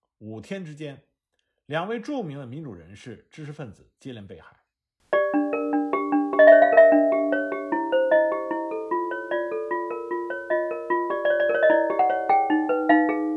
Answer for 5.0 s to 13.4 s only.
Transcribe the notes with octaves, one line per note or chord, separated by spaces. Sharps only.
G4 D5
D4
A#4
D4
G4
D4
G4
D#5
C#5 E5
F5
A#4 E5
D4
G4
C#5
G4
E4
C5
E4 D#5
G4
E4
A4
F4
C#5
F4 D5
A4
F4
A#4
F4
C#5
F4 D#5
A#4
F4
G4 D5
D5
C#5
D5
A#4
C#5
D#5
E4 D5
G4
F#5
C#5
G#4 G5
D#4
B4
D#4 F5
G#4